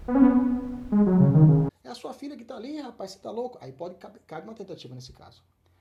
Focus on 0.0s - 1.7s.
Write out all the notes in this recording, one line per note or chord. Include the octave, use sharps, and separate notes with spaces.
B3
C#4
B3
G#3
F#3
C#3
D#3
C#3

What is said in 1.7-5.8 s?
É a sua filha que está ali, rapaz, você está louco? Aí pode cabe, cabe uma tentativa nesse caso.